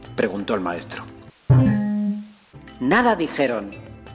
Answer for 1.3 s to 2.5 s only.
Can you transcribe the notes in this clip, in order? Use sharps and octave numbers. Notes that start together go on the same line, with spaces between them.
B2
C4
G#3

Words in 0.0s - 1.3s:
preguntó el maestro.